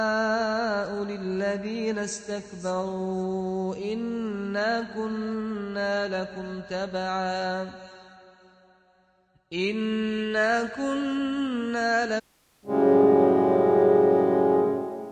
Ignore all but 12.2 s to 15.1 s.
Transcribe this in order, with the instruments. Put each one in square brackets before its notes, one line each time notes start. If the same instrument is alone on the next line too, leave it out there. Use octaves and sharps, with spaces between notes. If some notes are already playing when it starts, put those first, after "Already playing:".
[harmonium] F#2 A2 C#3 G3 G#3